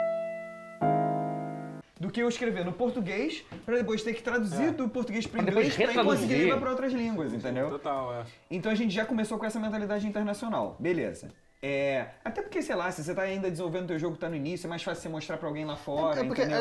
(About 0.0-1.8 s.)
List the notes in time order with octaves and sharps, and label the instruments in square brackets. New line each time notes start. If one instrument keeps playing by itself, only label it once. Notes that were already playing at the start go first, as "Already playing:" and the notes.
Already playing: [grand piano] F3 A3 [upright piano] E5
[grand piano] D#3 G#3 C4 E4 [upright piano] F5